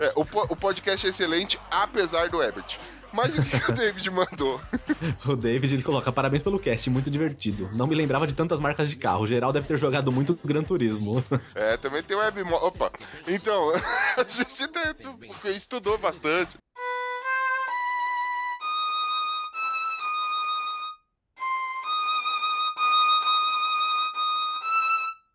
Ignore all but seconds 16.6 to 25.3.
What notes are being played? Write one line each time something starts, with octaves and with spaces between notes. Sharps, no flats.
B4
C5
B5
D#6
E6
D#6
C6
D#6
D#6
D#6
D#6
E6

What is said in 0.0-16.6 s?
É, o, po- o podcast é excelente, apesar do Herbert. Mas o que, que o David mandou? O David ele coloca: parabéns pelo cast, muito divertido. Não me lembrava de tantas marcas de carro. O geral deve ter jogado muito Gran Turismo. É, também tem o Webmo. Opa! Então, a gente te- estudou bastante.